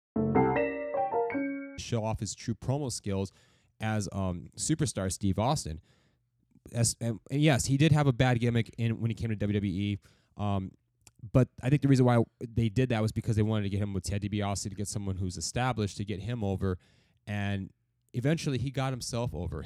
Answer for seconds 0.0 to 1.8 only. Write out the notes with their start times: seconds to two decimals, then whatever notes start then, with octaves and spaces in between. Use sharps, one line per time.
0.16 F#1 A3
0.35 C2 G4 A4 A5 C7
0.55 C#4 A#4 D5 A#6 B6 E7
0.94 C#5 G5
1.11 A#4 F5 A5
1.30 C#4 G6 C#7